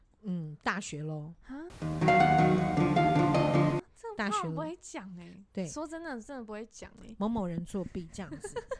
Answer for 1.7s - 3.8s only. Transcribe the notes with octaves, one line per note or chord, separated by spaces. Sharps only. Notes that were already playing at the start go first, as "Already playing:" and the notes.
D#2
D#3 F#3
F5
D#2 F#5
D#3 F#3
D#2
D3 F3
D#2 F5
D3 F3
D2 D#5
D3 F3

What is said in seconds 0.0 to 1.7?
嗯，大学喽啊，